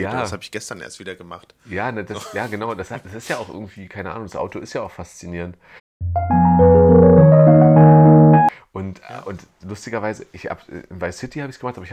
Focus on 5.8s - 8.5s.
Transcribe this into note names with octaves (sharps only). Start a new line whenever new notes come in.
F2
F5
F3 B3 G#5
A#5
F2 B4
G#4
F3 B3 A#4
C#5
D#3 C#5
D#5
A#3 D#4 F5
F#5
D#3 G#5
A#3 D#4
G#5